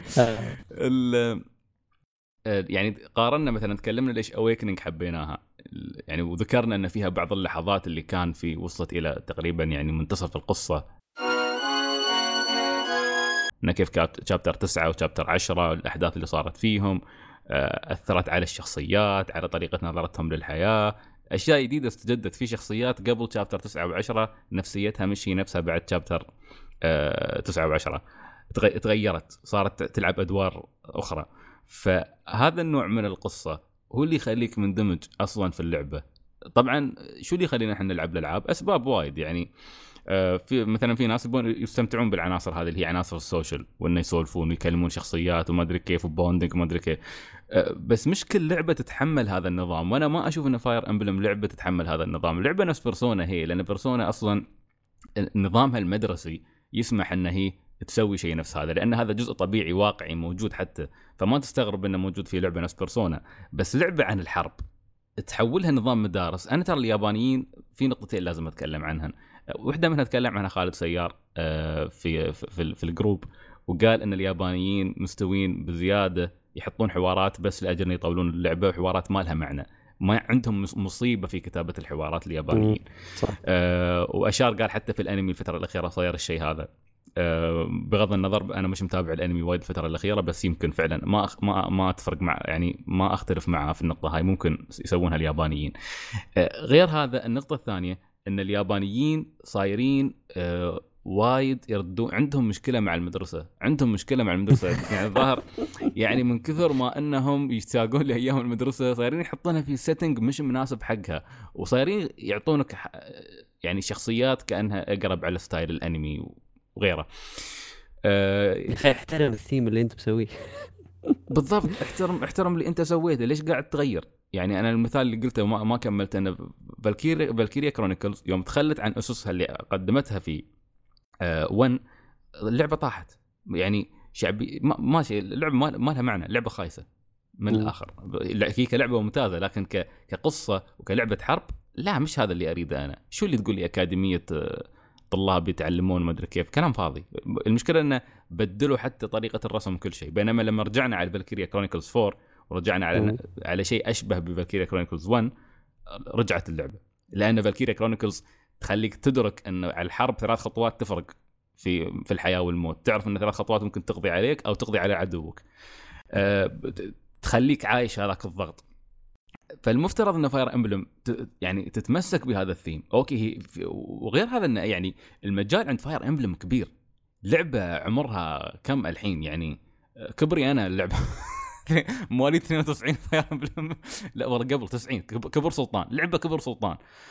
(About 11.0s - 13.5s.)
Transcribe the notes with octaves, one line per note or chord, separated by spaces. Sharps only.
B3 D#4 F#4 F6
C#4 F4 G#4 F#6
A#3 C#4 F#4
A#3 C#4 F#4
B3 F4 G#4 G#6